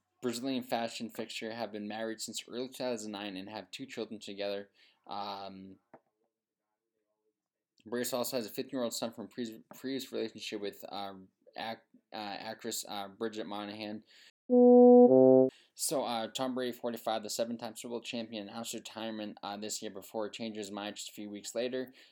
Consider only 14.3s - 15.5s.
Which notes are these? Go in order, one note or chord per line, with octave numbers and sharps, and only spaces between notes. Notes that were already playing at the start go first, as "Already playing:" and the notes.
B3
C3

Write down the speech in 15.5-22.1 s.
So, uh, Tom Brady, 45, the seven time Super Bowl champion, announced retirement uh, this year before he changed his mind just a few weeks later.